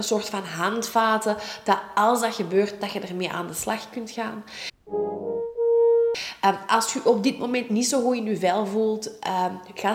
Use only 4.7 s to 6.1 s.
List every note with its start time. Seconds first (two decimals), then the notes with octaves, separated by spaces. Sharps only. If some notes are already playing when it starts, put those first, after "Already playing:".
4.88 G2 F3 G#3 G#4
5.22 A#4
5.56 A#4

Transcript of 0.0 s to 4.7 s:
Een soort van handvaten. Dat als dat gebeurt, dat je ermee aan de slag kunt gaan.